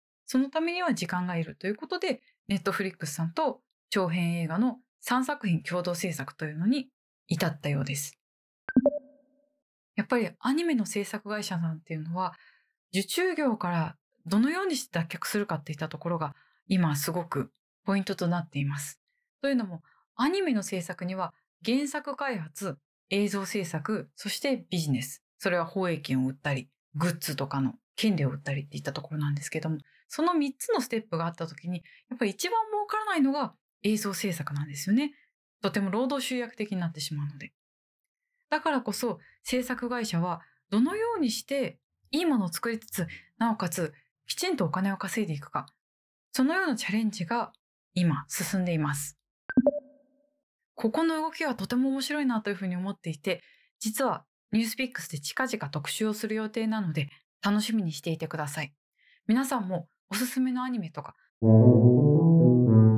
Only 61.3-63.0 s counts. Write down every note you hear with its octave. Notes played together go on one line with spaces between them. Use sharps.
A2
B2
A2
B2
D3
E3
B2
A2